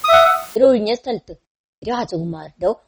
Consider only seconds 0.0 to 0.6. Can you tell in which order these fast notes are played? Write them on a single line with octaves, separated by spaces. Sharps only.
D#6 E5 F#5